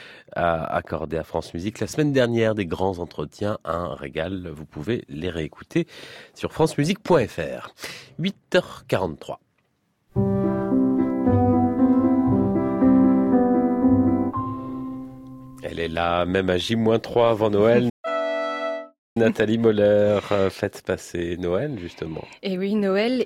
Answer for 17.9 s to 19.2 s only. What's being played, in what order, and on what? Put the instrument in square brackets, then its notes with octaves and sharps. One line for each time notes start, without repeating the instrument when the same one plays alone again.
[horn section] B3 D4 E5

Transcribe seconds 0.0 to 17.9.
a accordé à France Musique la semaine dernière des grands entretiens, un régal. Vous pouvez les réécouter sur francemusique.fr. 8h43. Elle est là, même à J-3 avant Noël.